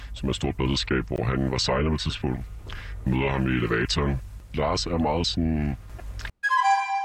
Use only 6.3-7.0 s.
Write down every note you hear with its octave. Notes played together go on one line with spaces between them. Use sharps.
G#6
C6
B5
G5